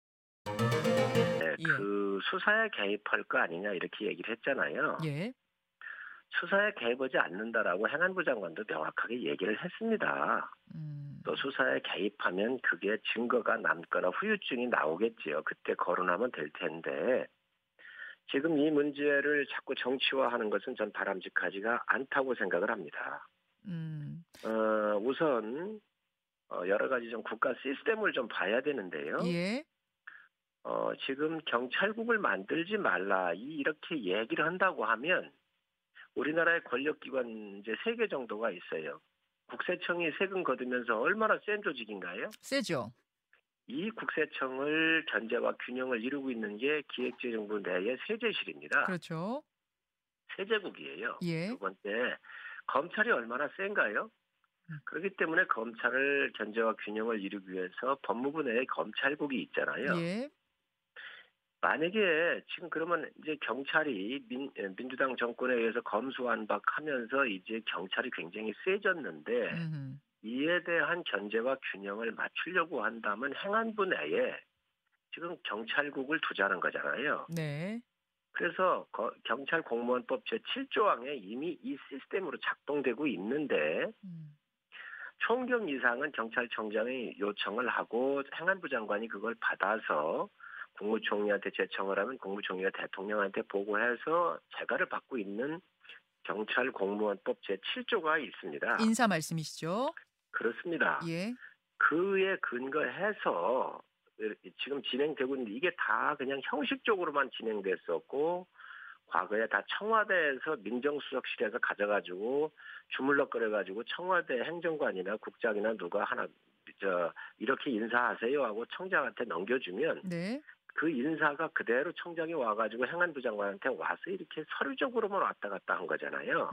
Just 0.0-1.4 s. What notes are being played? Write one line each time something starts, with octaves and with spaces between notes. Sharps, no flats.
G#2
A#2
D#3 G#3
F3 A#3
G#3 C4
F3 A#3